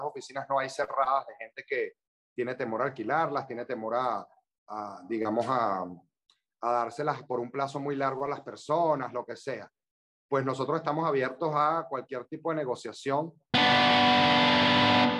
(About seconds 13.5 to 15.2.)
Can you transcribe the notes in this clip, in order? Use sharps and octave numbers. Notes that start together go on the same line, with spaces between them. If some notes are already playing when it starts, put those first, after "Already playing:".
B3 D4